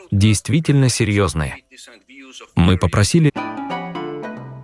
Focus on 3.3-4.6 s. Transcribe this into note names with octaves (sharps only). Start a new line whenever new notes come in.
A2 D4 E4 D5 D#5 G5
C#4
F3 G4 C#5 D#5 F#5 B5
D3 G#3 F4 F#5 B5 C6
A3 B4 D#5
C2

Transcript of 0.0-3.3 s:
действительно серьезные. Мы попросили